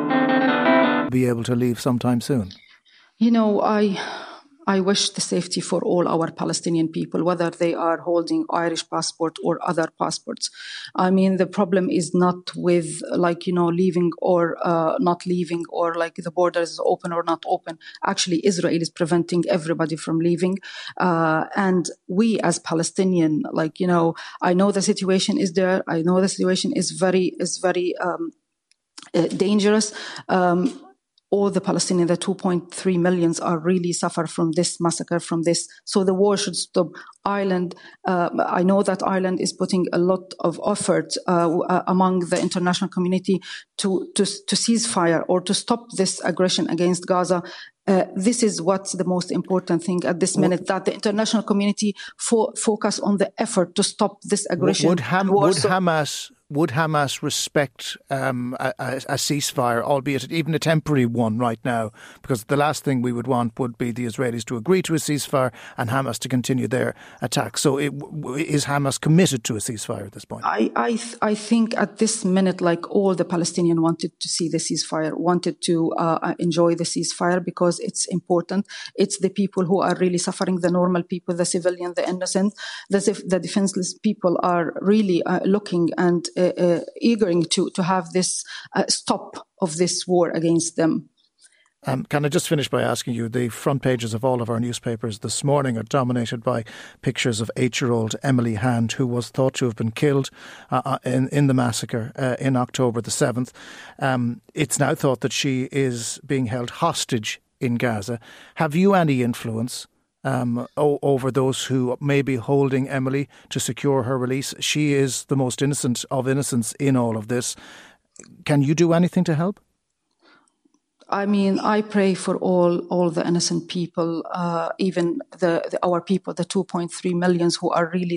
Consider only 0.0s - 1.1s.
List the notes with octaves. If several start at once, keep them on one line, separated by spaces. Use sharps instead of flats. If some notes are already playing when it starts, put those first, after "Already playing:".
Already playing: E2 D3
C4
C4
C4
B3 D4
C4 E4
B3 D4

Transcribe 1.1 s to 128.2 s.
be able to leave sometime soon? You know, I I wish the safety for all our Palestinian people, whether they are holding Irish passport or other passports. I mean, the problem is not with like, you know, leaving or uh, not leaving or like the borders is open or not open. Actually, Israel is preventing everybody from leaving. Uh, and we as Palestinian, like, you know, I know the situation is there. I know the situation is very, is very, um, uh, dangerous. Um, all the Palestinians, the 2.3 millions, are really suffer from this massacre, from this. So the war should stop. Ireland, uh, I know that Ireland is putting a lot of effort uh, uh, among the international community to, to, to cease fire or to stop this aggression against Gaza. Uh, this is what's the most important thing at this minute that the international community fo- focus on the effort to stop this aggression. Would, Ham- would Hamas would Hamas respect um, a, a, ceasefire, albeit even a temporary one right now? Because the last thing we would want would be the Israelis to agree to a ceasefire and Hamas to continue their attack. So, it, is Hamas committed to a ceasefire at this point? I I, th- I think at this minute, like all the Palestinians wanted to see the ceasefire, wanted to uh, uh, enjoy the ceasefire because it's important. It's the people who are really suffering, the normal people, the civilian, the innocent, the, the defenseless people are really uh, looking and uh, uh, eagering to to have this uh, stop of this war against them. Um, can I just finish by asking you? The front pages of all of our newspapers this morning are dominated by pictures of eight-year-old Emily Hand, who was thought to have been killed uh, uh in in the massacre uh, in October the seventh. Um, it's now thought that she is being held hostage in Gaza. Have you any influence um, over those who may be holding Emily to secure her release. She is the most innocent of innocents in all of this. Can you do anything to help? I mean, I pray for all all the innocent people, uh, even the, the, our people, the 2.3 millions who are really